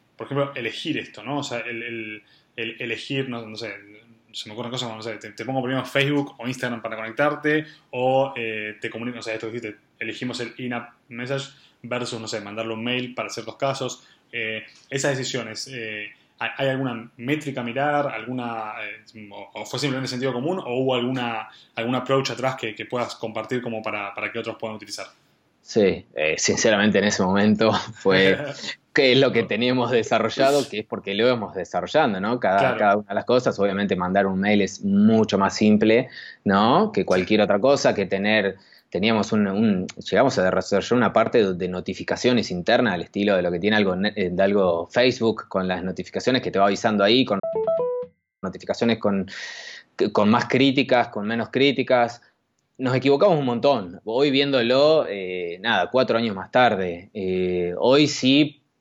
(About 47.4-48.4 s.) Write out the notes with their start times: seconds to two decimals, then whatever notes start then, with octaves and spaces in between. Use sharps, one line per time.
47.43 E5
47.55 A4
47.67 E5
47.79 B4